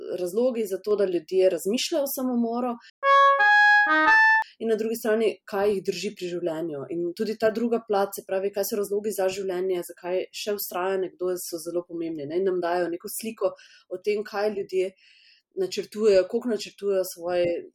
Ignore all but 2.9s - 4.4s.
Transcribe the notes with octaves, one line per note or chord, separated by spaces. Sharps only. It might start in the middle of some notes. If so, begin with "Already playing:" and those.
C#5
G#5
D#4
A5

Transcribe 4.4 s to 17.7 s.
in na drugi strani, kaj jih drži pri življenju. In tudi ta druga plat, se pravi, kaj so razlogi za življenje, zakaj še ustraja nekdo, so zelo pomembni ne? in nam dajo neko sliko o tem, kaj ljudje načrtujejo, koliko načrtujejo svoj